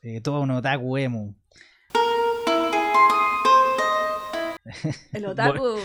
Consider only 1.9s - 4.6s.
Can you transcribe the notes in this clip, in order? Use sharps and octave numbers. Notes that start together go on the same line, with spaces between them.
A#4
E4
G#4
C6
D#6
C5
D#5
E4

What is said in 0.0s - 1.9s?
Eh, todo un otaku emo.